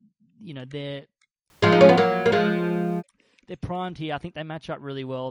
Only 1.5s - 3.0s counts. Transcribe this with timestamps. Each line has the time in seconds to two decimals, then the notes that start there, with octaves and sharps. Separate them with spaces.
1.62 F3 G#3
1.72 D#4
1.81 C#4
1.89 B3
1.97 F#3 A#3
2.26 A#3
2.32 F3 G#3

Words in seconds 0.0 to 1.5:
you know, they're,